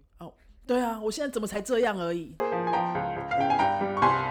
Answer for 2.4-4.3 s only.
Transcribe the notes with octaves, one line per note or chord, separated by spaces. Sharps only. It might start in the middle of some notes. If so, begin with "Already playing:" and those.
Already playing: A#3 G#4 C5
F3
G#5
F3 G5 A#5
C#2
C#2
F5
C#3 G5
G#5
G2 G5 A#5
G3
C#6
C2 G#5 C6